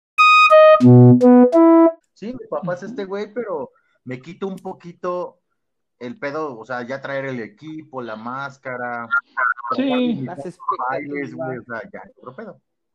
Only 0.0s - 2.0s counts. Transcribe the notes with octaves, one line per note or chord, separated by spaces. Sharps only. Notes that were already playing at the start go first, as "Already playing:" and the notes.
D#6
D#5
B2
B3
E4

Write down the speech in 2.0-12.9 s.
Sí, mi papá es este güey, pero me quito un poquito el pedo, o sea, ya traer el equipo, la máscara, Sí. Las bailes, güey, o sea, ya, otro pedo.